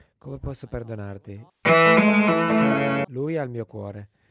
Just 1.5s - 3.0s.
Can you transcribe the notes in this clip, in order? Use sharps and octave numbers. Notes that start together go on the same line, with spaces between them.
E3 B4
A3
G#3
A3
E3 E4
A3
C#3
A3